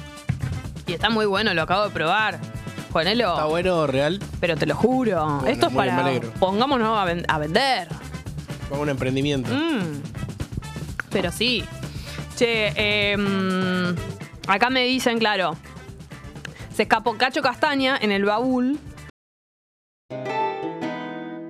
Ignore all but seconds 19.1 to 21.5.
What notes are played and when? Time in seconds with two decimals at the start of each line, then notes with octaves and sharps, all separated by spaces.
20.10 C3 G#3 D4
20.25 G4 A4 B4
20.40 F3 A#4
20.63 E3
20.81 G#3 B3 D#4 E4 A4